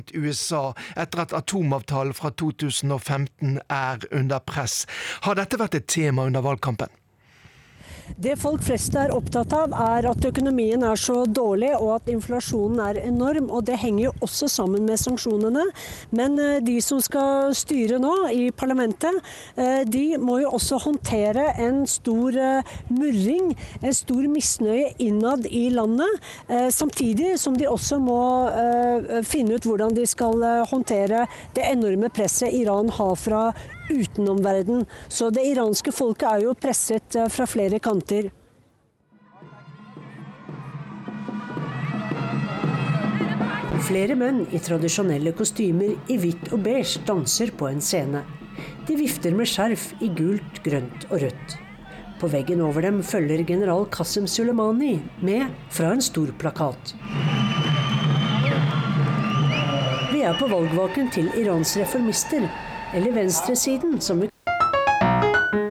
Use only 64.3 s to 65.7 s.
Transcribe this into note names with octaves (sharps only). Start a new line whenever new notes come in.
F5
E6
C#5
G#5
B1
G#4
F#6
G#3